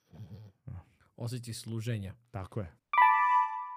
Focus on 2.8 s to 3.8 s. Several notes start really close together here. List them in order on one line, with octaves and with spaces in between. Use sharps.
D6 B5 A5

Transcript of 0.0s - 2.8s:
Osjećaj služenja. Tako je.